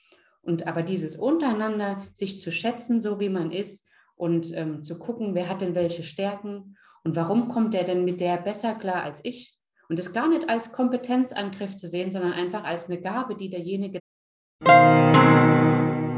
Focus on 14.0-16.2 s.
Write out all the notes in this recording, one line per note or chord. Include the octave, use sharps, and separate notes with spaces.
B2 D#3 C5 F5
F#3 G#3 C4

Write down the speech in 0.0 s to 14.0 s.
Und aber dieses untereinander, sich zu schätzen, so wie man ist, und ähm, zu gucken, wer hat denn welche Stärken und warum kommt der denn mit der besser klar als ich? Und das gar nicht als Kompetenzangriff zu sehen, sondern einfach als eine Gabe, die derjenige